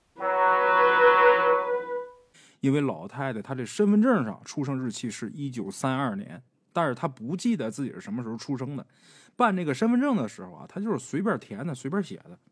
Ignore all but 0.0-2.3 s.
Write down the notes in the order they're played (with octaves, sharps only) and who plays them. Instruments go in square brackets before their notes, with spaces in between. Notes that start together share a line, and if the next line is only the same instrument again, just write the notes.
[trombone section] F#3 [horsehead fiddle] B4